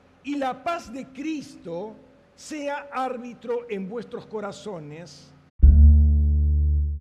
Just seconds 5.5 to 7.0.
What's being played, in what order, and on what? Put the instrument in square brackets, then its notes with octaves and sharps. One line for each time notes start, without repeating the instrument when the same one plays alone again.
[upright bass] D2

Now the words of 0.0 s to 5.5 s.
y la paz de Cristo sea árbitro en vuestros corazones,